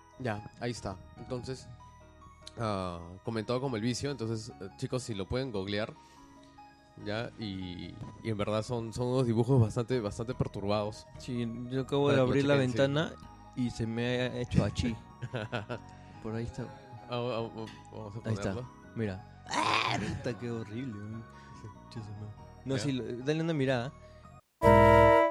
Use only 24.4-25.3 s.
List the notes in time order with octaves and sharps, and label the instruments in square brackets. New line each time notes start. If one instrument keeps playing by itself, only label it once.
[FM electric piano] B1 G#2 [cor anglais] E4 [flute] A#4 [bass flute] D5